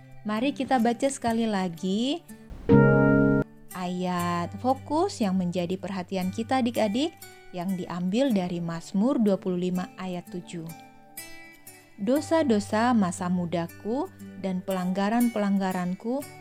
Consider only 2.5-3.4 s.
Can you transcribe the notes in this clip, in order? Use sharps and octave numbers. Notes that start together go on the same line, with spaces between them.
C#3 G#3 B3 C#4 A#4